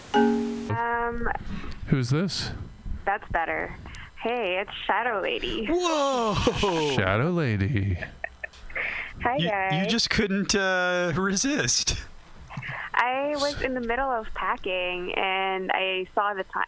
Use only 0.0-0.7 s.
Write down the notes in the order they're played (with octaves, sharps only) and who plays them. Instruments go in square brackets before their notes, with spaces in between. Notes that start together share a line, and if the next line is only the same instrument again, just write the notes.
[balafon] A#3 C#4 G#4 G#5